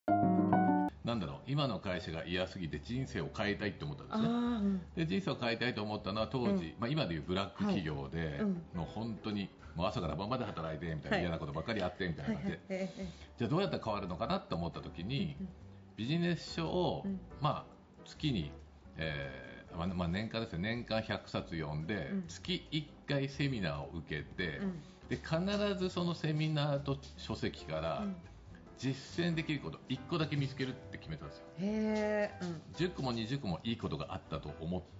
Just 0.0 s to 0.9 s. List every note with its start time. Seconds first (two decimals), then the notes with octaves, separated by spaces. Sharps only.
0.08 G#2 F5
0.23 F#3
0.38 G#2
0.52 F#3 F#5
0.68 D4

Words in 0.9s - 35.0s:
なんだろう今の会社が嫌すぎて人生を変えたいって思ったんですねうん。で人生を変えたいと思ったのは当時、うん。まあ、今でいうブラック企業で、はい。うん。もう本当にもう朝から晩まで働いてみたいな、はい。嫌なことばっかりやってみたいはない感じで、じゃあどうやったら変わるのかなって思った時に、うん。ビジネス書を、うん。まあ、月に、えーまあまあ、年間ですね年間100冊読んで、うん。月1回セミナーを受けて、うん。で必ずそのセミナーと書籍から、うん。実践できること1個だけ見つけるって決めたんですよ。へえ、うん。10個も20個もいいことがあったと思っ